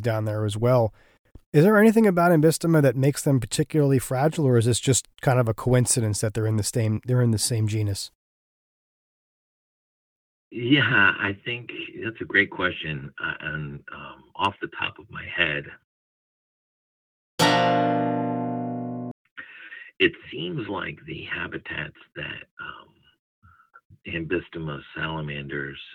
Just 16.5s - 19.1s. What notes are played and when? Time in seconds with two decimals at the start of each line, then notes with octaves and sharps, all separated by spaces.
17.39 B2 F3 D4 A#4 E5 A#5